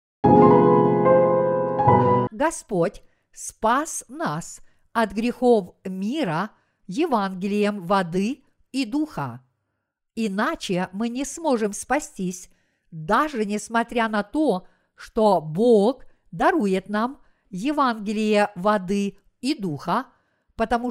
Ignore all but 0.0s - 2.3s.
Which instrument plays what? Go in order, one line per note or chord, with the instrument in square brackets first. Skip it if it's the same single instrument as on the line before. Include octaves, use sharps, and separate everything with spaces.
[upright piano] D2 C3 F3 G#3 B3 G#4 G#5
C6
B4 B5
C5 C6
G#5
B2 G3 B3 B4 B5